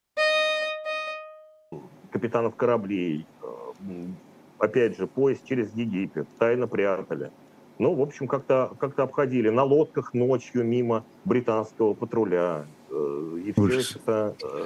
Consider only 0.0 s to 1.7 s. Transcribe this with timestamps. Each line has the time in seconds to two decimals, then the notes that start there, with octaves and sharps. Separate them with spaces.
0.18 D#5
0.86 D#5